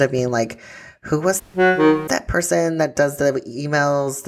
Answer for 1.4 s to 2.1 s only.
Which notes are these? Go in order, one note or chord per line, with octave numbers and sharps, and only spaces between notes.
F#3
D#3